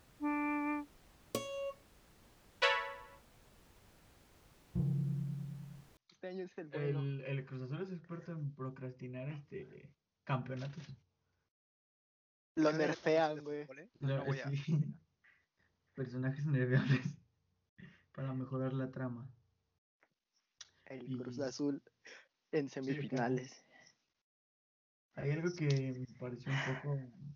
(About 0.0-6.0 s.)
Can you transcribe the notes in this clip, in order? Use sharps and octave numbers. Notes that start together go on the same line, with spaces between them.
D4
C#5
A#4 B4 C#5 E5 A5 B5
C#3 E3 F3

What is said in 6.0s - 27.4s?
Este año es el bueno. El, el Cruz Azul es experto en procrastinar este campeonatos. Lo nerfean, güey. ¿eh? No, no sí. Personajes nerviables para mejorar la trama. El Cruz Azul en semifinales. Hay algo que me pareció un poco,